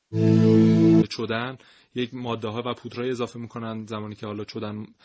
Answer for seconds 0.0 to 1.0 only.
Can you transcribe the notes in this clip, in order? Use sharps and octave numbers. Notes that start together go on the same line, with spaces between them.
A2 E3 A3 E4 A4